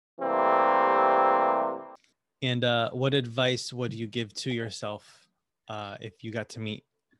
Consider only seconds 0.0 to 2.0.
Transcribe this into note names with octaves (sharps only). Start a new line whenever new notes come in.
C3 E3 G3 A3 A#3 C4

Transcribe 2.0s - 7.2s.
And uh, what advice would you give to yourself uh, if you got to meet